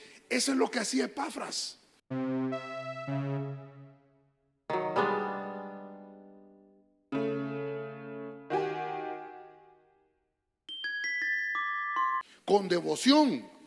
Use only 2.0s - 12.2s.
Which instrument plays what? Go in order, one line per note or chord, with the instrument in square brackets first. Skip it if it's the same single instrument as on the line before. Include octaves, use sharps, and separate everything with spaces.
[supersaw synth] C3
E5
C#3
[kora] D#3 F#3
G3 G#3 B3 D4
[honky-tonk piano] C#3 A3
D#3 F#4 G4 G#5
[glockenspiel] G7
G#6
B6
A6
D6
C6